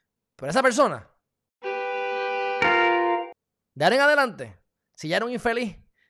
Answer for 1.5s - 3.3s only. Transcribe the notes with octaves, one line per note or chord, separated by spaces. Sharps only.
G4 B4
F4 A#4